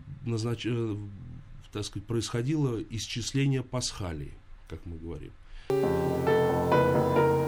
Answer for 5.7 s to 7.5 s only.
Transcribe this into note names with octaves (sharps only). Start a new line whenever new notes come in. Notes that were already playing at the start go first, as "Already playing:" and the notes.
Already playing: C#3 G4
F2
F1
F1 A4
F2
F#1 B4
F#1
F#1 A#4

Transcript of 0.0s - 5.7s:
назнач... э, так сказать, происходило исчисление пасхалии, как мы говорим.